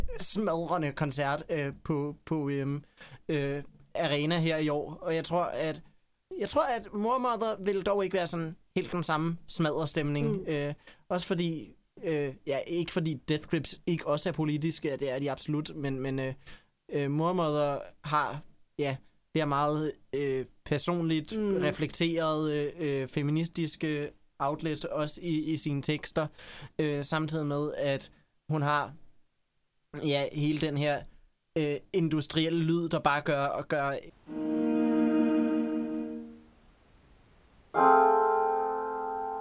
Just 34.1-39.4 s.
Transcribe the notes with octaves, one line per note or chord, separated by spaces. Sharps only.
A#3 D#4
A3 C4 G#4 F5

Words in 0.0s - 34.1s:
smadrende koncert øh, på, på øh, øh, Arena her i år, og jeg tror, at jeg tror, at Mormother vil dog ikke være sådan helt den samme smadrestemning. Mm. Øh, også fordi, øh, ja, ikke fordi Death Grips ikke også er politiske, det er de absolut, men, men øh, øh, Mormother har, ja, det er meget øh, personligt, Mm. reflekteret, øh, øh, feministiske outlet også i, i sine tekster, øh, samtidig med, at hun har ja, hele den her øh, industrielle lyd, der bare gør, og gør